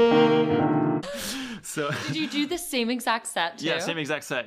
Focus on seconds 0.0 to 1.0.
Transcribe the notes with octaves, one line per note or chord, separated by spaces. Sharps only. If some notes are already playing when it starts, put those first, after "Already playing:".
Already playing: A#3
C3 D#3
A#2 D3
C3 D#3
D3 F3